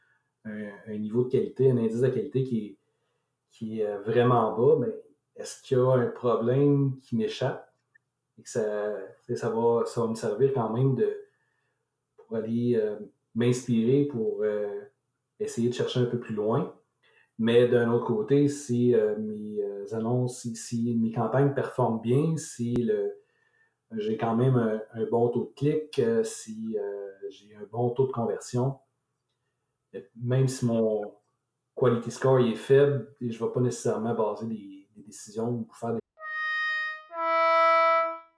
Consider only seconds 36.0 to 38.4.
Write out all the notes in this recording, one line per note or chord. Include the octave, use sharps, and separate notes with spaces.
D#5
E4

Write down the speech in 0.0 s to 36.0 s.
un, niveau de qualité, un indice de qualité qui est, qui est vraiment bas, mais est-ce qu'il y a un problème qui m'échappe? Et que ça, ça va, ça va me servir quand même de pour aller euh, m'inspirer pour euh, essayer de chercher un peu plus loin. Mais d'un autre côté, si euh, mes euh, annonces, si, mes campagnes performent bien, si le, j'ai quand même un, bon taux de clic, euh, si j'ai un bon taux de conversion, même si mon quality score est faible, je ne vais pas nécessairement baser des, décisions ou faire des